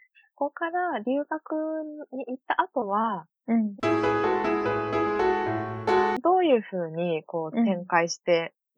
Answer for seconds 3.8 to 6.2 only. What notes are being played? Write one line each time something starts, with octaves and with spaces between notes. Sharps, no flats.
A2 E4 G#4
G#4 B4
G#3 F#4 A4
E4 G#4
A2 G#4 B4
E4 G#4
G#3
F#4 A4
A2
G#3 F#4 A4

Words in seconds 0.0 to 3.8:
ここから留学に行った後は、うん。